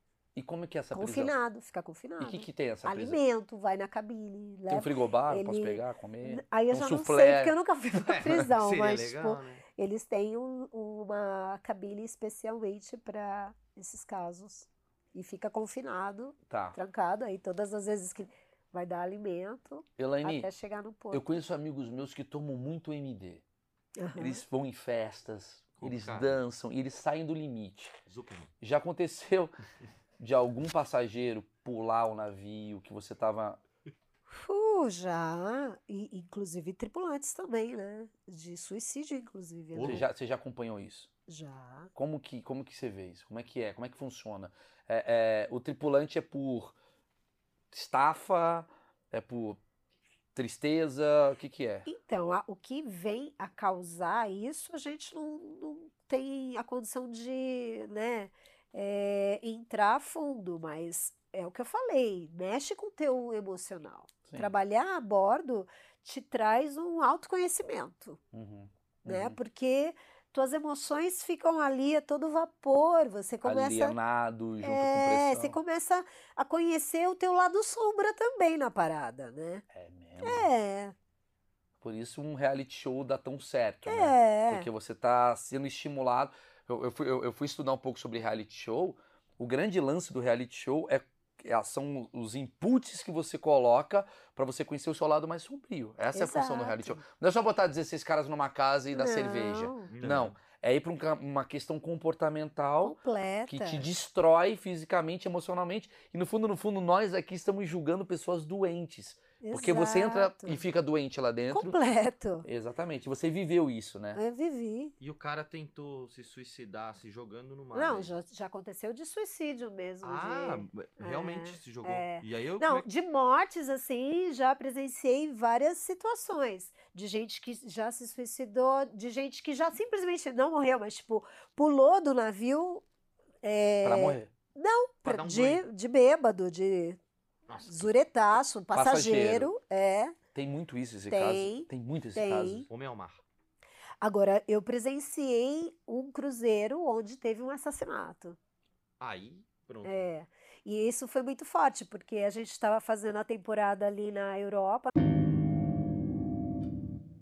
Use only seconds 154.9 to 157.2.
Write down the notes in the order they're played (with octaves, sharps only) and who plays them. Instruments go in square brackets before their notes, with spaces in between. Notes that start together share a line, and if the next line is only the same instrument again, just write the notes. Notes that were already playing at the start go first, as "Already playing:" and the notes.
[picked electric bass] D1 E2 G2 [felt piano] G#1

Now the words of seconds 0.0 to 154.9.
E como é que é essa prisão? confinado, ficar E confinado. o que, que tem essa prisão? Alimento, vai na cabine, Tem um leva. frigobar, eu posso ele- pegar, comer? Aí eu um já não soufflé. sei, porque eu nunca fui pra prisão, Seria mas legal, tipo, né? eles têm um- uma cabine especialmente para esses casos. E fica confinado, Tá. trancado, aí todas as vezes que vai dar alimento Elaine, até chegar no porto. eu conheço amigos meus que tomam muito MD. Aham. Eles vão em festas, eles Cara. dançam e eles saem do limite. Zuckerman. Já aconteceu de algum passageiro pular o navio que você tava Uh, já, e, inclusive tripulantes também, né? De suicídio, inclusive. Você, né? já, você já acompanhou isso? Já. Como que, como que você vê isso? Como é que é? Como é que funciona? É, é, o tripulante é por estafa? É por tristeza? O que que é? Então, a- o que vem a causar isso, a gente não, não tem a condição de, né, é, entrar a fundo, mas é o que eu falei, mexe com o teu emocional. Sim. Trabalhar a bordo te traz um autoconhecimento, Uhum, né? uhum. Porque tuas emoções ficam ali a todo vapor, você começa Alienado, junto com é, pressão. você começa a conhecer o teu lado sombra também na parada, né? É mesmo. É, Por isso um reality show dá tão certo, né? é. Porque você tá sendo estimulado. Eu, eu fui, eu, eu fui estudar um pouco sobre reality show. O grande lance do reality show é- são os inputs que você coloca pra você conhecer o seu lado mais sombrio. Essa é a função do reality show. Exato. Não é só botar 16 caras numa casa e dar cerveja. Não, Não. É ir pra um uma questão comportamental completa. que te destrói fisicamente, emocionalmente. E no fundo, no fundo, nós aqui estamos julgando pessoas doentes. Porque você entra e fica doente lá dentro. Completo. Exatamente. Você viveu isso, né? Eu vivi. E o cara tentou se suicidar, se jogando no mar. Não, aí. já, já aconteceu de suicídio mesmo. Ah, de... realmente É, se jogou. é. E aí eu. Não, é que- de mortes, assim, já presenciei várias situações. De gente que já se suicidou, de gente que já simplesmente não morreu, mas, tipo, pulou do navio é, Pra morrer. Pra dar um de, banho. de bêbado, de Nossa, zuretaço, passageiro. É. Tem muito isso esse Tem, caso. Tem muito esse tem. caso. homem ao mar. Agora, eu presenciei um cruzeiro onde teve um assassinato. Aí, pronto. É. E isso foi muito forte, porque a gente estava fazendo a temporada ali na Europa,